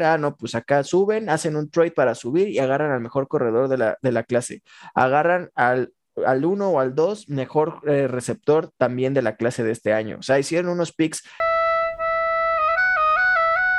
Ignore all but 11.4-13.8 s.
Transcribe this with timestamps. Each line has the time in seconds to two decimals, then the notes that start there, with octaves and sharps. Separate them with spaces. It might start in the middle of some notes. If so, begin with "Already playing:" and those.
Already playing: E5
11.99 E5
12.58 D#5
12.68 E5
12.77 F#5
12.97 D#5
13.17 F#5
13.36 E5
13.56 F#5